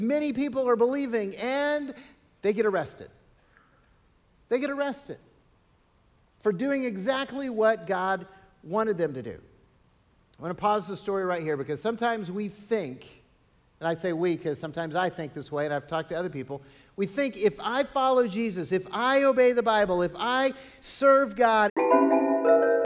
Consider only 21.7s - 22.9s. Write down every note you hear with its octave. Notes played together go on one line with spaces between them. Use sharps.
E4 F#4 G4 B4 G5 A5
C#4 G4 C5 E5 B5
E5 G#5 A5
A#4 C5 E5
C#5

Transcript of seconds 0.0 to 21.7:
Many people are believing, and they get arrested. They get arrested for doing exactly what God wanted them to do. I want to pause the story right here because sometimes we think, and I say we because sometimes I think this way, and I've talked to other people, we think if I follow Jesus, if I obey the Bible, if I serve God,